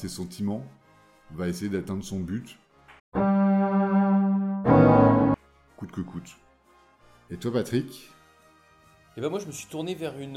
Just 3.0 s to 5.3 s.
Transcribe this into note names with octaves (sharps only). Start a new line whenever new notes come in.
G3
A1 A2 D#3 B3 C#4